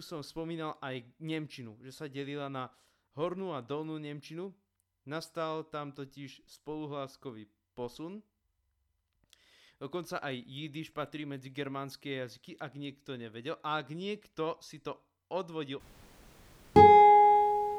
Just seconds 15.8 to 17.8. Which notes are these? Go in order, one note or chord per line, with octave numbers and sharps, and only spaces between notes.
G#4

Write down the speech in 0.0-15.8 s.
som spomínal aj Nemčinu, že sa delila na hornú a dolnú Nemčinu. Nastal tam totiž spoluhláskový posun. Dokonca aj jidiš patrí medzi germánske jazyky, ak niekto nevedel. A ak niekto si to odvodil